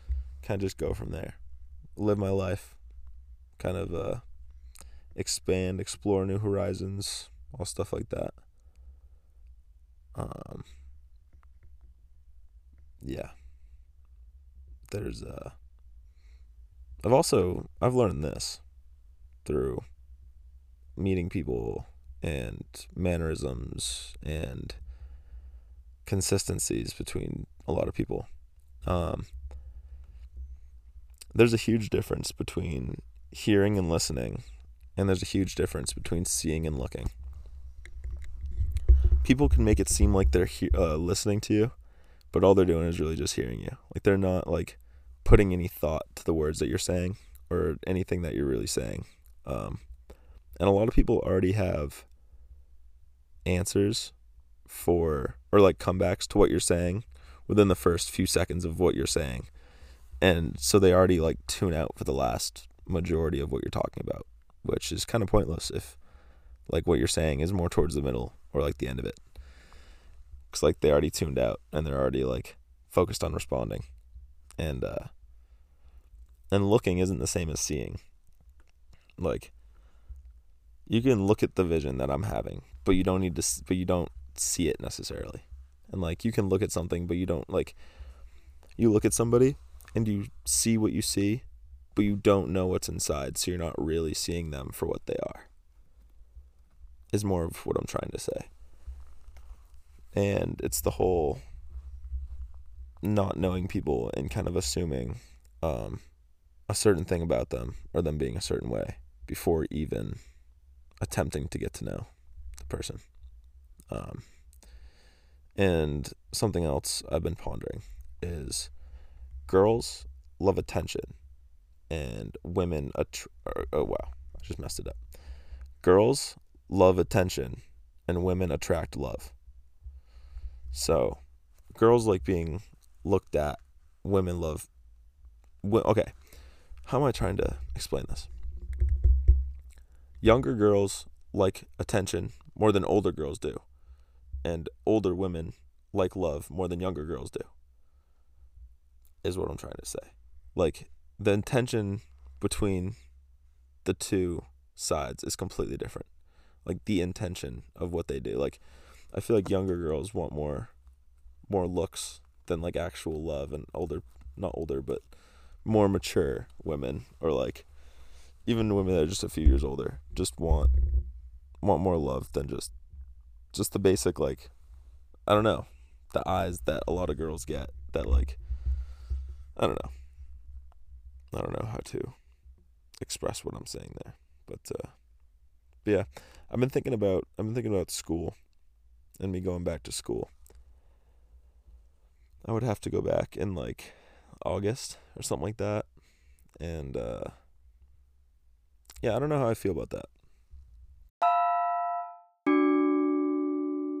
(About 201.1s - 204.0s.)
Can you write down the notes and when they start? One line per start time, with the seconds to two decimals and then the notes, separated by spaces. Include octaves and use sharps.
201.22 F5 A5 B5 E6
202.47 D4 F#4 D6 C#7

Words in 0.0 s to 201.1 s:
kind of just go from there. Live my life, kind of uh, expand, explore new horizons, all stuff like that. Um, yeah. There's uh I've also I've learned this through meeting people and mannerisms and consistencies between a lot of people. Um, there's a huge difference between hearing and listening, and there's a huge difference between seeing and looking. People can make it seem like they're he- uh, listening to you, but all they're doing is really just hearing you. Like they're not like putting any thought to the words that you're saying or anything that you're really saying. Um, and a lot of people already have answers for or like comebacks to what you're saying within the first few seconds of what you're saying. And so they already like tune out for the last majority of what you're talking about, which is kind of pointless if like what you're saying is more towards the middle or like the end of it. Cuz like they already tuned out and they're already like focused on responding. And uh and looking isn't the same as seeing. Like you can look at the vision that I'm having, but you don't need to but you don't see it necessarily. And like you can look at something but you don't like you look at somebody and you see what you see, but you don't know what's inside, so you're not really seeing them for what they are. Is more of what I'm trying to say. And it's the whole not knowing people and kind of assuming um, a certain thing about them or them being a certain way before even attempting to get to know the person. Um, and something else I've been pondering is girls love attention and women or, er, oh wow i just messed it up. Girls love attention and women attract love. So girls like being looked at women love okay how am i trying to explain this? Younger girls like attention more than older girls do and older women like love more than younger girls do is what I'm trying to say. Like the intention between the two sides is completely different. Like the intention of what they do. Like I feel like younger girls want more more looks than like actual love and older not older but more mature women or like even women that are just a few years older just want want more love than just just the basic like I don't know the eyes that a lot of girls get that like I don't know. I don't know how to express what I'm saying there, but, uh, but yeah, I've been thinking about I've been thinking about school and me going back to school. I would have to go back in like August or something like that, and uh, yeah, I don't know how I feel about that.